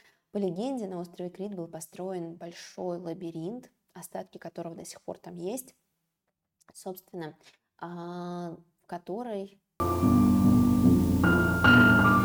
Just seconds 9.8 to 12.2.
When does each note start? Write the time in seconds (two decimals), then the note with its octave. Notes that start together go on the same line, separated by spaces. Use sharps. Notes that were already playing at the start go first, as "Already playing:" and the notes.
Already playing: F2 F3 D6
10.03 G1
10.44 G1
10.84 F2
11.23 F3 F6
11.64 G1 F6
11.99 F6
12.04 D6